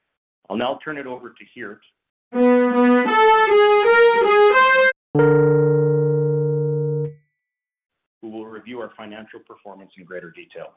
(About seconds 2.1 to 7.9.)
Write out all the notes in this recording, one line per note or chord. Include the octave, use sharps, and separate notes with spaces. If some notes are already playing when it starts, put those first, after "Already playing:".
B3
B3
A4
G#4
A#4
G#4
C5
D3 A#4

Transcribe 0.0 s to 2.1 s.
I'll now turn it over to Geert,